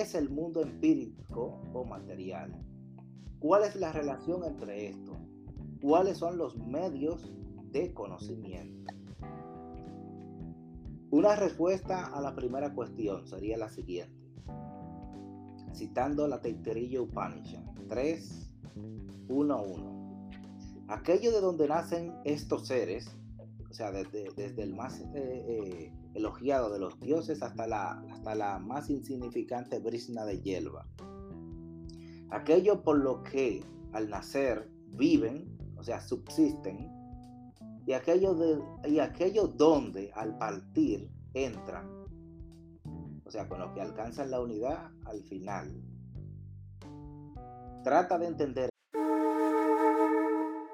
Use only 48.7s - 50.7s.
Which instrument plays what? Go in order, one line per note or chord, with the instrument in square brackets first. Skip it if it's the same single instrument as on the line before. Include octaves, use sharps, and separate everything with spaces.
[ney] D#4 [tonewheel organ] A4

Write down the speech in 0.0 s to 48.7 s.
es el mundo empírico o material? ¿Cuál es la relación entre estos? cuáles son los medios de conocimiento. Una respuesta a la primera cuestión sería la siguiente. Citando la Taittiriya Upanishad 3, 1, 1. Aquello de donde nacen estos seres, o sea, desde, el más eh, eh, elogiado de los dioses hasta la, hasta la más insignificante brisna de hierba. Aquello por lo que al nacer viven, o sea, subsisten, y aquello, de, y aquello donde al partir entran, o sea, con lo que alcanzan la unidad al final. Trata de entender